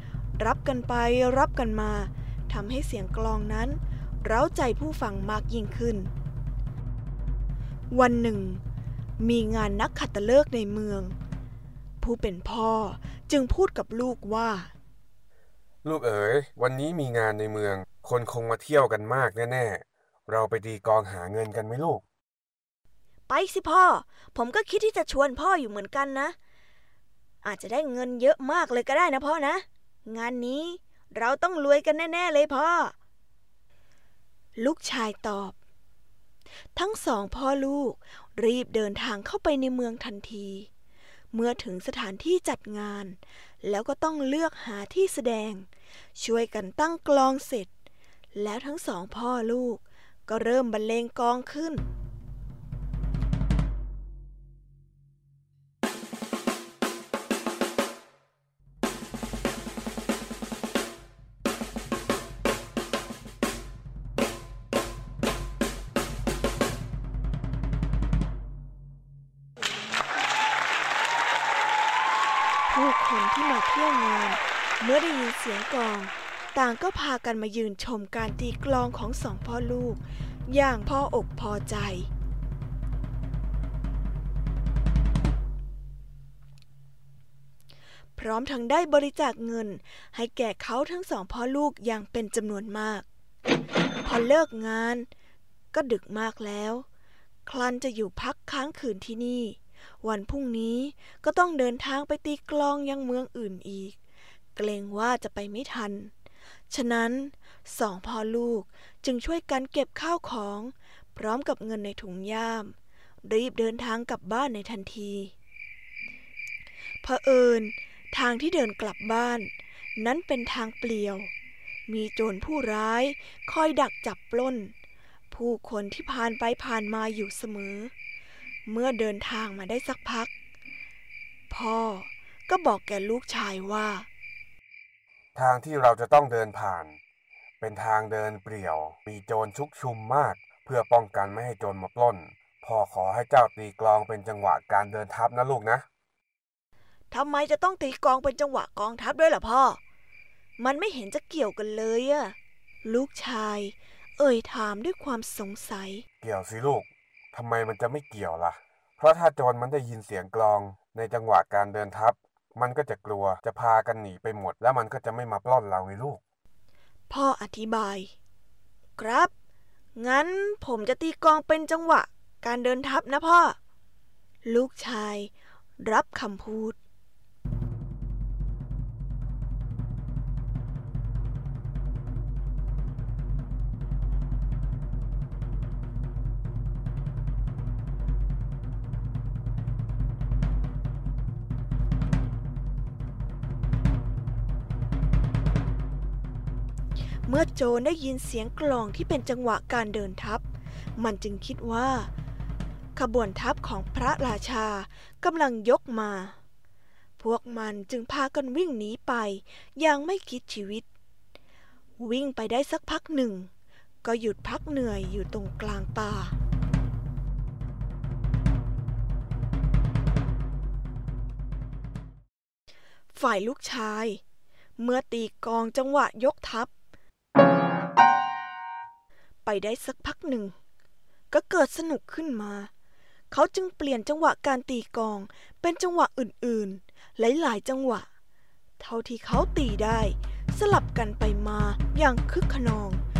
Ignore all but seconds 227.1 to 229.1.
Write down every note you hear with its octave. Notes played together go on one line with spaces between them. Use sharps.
G#1 C#3 E3 F3 C#5
F#5 G5 A#5 C6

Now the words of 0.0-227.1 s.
รับกันไปรับกันมาทำให้เสียงกลองนั้นเร้าใจผู้ฟังมากยิ่งขึ้นวันหนึ่งมีงานนักขัตฤกษ์ในเมืองผู้เป็นพ่อจึงพูดกับลูกว่าลูกเอ๋ยวันนี้มีงานในเมืองคนคงมาเที่ยวกันมากแน่ๆเราไปตีกลองหาเงินกันไหมลูกไปสิพ่อผมก็คิดที่จะชวนพ่ออยู่เหมือนกันนะอาจจะได้เงินเยอะมากเลยก็ได้นะพ่อนะงานนี้เราต้องรวยกันแน่ ๆ เลยพ่อลูกชายตอบทั้งสองพ่อลูกรีบเดินทางเข้าไปในเมืองทันทีเมื่อถึงสถานที่จัดงานแล้วก็ต้องเลือกหาที่แสดงช่วยกันตั้งกลองเสร็จแล้วทั้งสองพ่อลูกก็เริ่มบรรเลงกลองขึ้นเมื่อได้ยินเสียงกลองต่างก็พากันมายืนชมการตีกลองของสองพ่อลูกอย่างพ่ออกพอใจพร้อมทั้งได้บริจาคเงินให้แก่เขาทั้งสองพ่อลูกอย่างเป็นจำนวนมากพอเลิกงานก็ดึกมากแล้วคลันจะอยู่พักค้างคืนที่นี่วันพรุ่งนี้ก็ต้องเดินทางไปตีกลองยังเมืองอื่นอีกเกรงว่าจะไปไม่ทันฉะนั้นสองพ่อลูกจึงช่วยกันเก็บข้าวของพร้อมกับเงินในถุงย่ามรีบเดินทางกลับบ้านในทันทีเผอิญทางที่เดินกลับบ้านนั้นเป็นทางเปลี่ยวมีโจรผู้ร้ายคอยดักจับปล้นผู้คนที่ผ่านไปผ่านมาอยู่เสมอเมื่อเดินทางมาได้สักพักพ่อก็บอกแก่ลูกชายว่าทางที่เราจะต้องเดินผ่านเป็นทางเดินเปลี่ยว มีโจรชุกชุมมาก เพื่อป้องกันไม่ให้โจรมาปล้นพ่อขอให้เจ้าตีกลองเป็นจังหวะการเดินทัพนะลูกนะทำไมจะต้องตีกลองเป็นจังหวะกองทัพด้วยล่ะพ่อมันไม่เห็นจะเกี่ยวกันเลยอะลูกชายเอ่ยถามด้วยความสงสัยเกี่ยวสิลูกทำไมมันจะไม่เกี่ยวล่ะเพราะถ้าโจรมันได้ยินเสียงกลองในจังหวะการเดินทัพมันก็จะกลัวจะพากันหนีไปหมด แล้วมันก็จะไม่มาปล้นเราไงลูกพ่ออธิบายครับงั้นผมจะตีกองเป็นจังหวะการเดินทัพนะพ่อลูกชายรับคำพูดเมื่อโจนได้ยินเสียงกลองที่เป็นจังหวะการเดินทัพมันจึงคิดว่าขบวนทัพของพระราชากำลังยกมาพวกมันจึงพากันวิ่งหนีไปอย่างไม่คิดชีวิตวิ่งไปได้สักพักหนึ่งก็หยุดพักเหนื่อยอยู่ตรงกลางป่าฝ่ายลูกชายเมื่อตีกองจังหวะยกทัพ